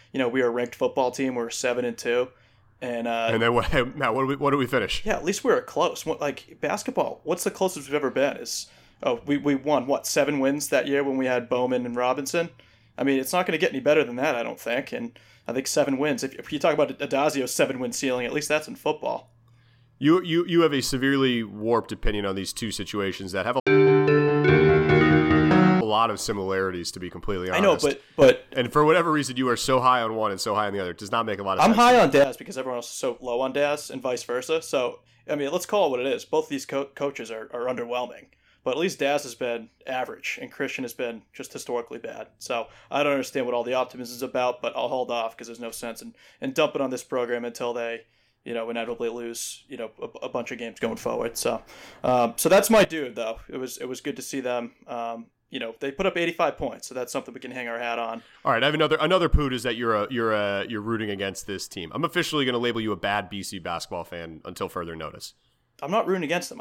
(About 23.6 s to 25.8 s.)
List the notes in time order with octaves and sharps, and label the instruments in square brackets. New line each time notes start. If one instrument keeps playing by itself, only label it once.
[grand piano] D3 [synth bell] G4
[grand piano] D3
[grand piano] D3 [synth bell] A4
[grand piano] D3
[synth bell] F#4
[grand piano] D#2 [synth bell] G4
[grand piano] D#2
[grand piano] D#2 [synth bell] F#4
[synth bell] D#4
[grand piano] D#2 [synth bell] F#4
[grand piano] D#2 [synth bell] D#4
[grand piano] F#3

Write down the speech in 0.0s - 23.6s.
You know, we were a ranked football team. We are seven and two. And uh, and then what? Now what do we what do we finish? Yeah, at least we were close. What, like basketball, what's the closest we've ever been? Is oh we, we won what seven wins that year when we had Bowman and Robinson. I mean, it's not going to get any better than that, I don't think. And I think seven wins. If, if you talk about Addazio's seven win ceiling, at least that's in football. You, you you have a severely warped opinion on these two situations that have a